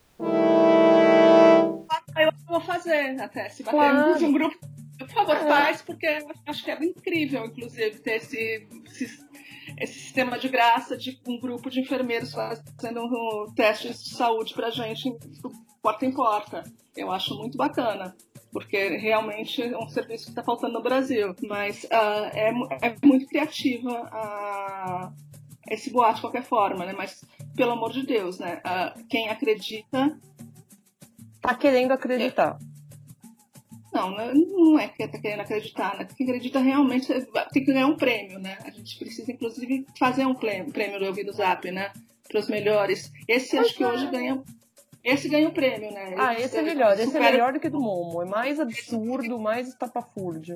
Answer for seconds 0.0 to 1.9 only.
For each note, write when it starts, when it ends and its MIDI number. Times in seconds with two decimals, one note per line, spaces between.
0.21 1.86 51
0.21 1.86 55
0.21 1.86 57
0.21 1.86 64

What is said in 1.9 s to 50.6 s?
Eu vou fazer até. Se bater claro. um grupo por favor, é. faz, porque acho que é incrível, inclusive, ter esse, esse, esse, sistema de graça de um grupo de enfermeiros fazendo um teste de saúde pra gente porta em porta. Eu acho muito bacana, porque realmente é um serviço que está faltando no Brasil. Mas uh, é, é muito criativa uh, esse boato de qualquer forma, né? Mas, pelo amor de Deus, né? Uh, quem acredita. Tá querendo acreditar. É não, né? não é que está querendo acreditar, né? Quem acredita realmente tem que ganhar um prêmio, né? A gente precisa, inclusive, fazer um prêmio, prêmio do Ouvido Zap, né? Para os melhores. Esse acho que hoje ganha. Esse ganha o um prêmio, né? Ah, esse é melhor. Esse é melhor do que do Momo. É mais absurdo, mais estapafúrdio.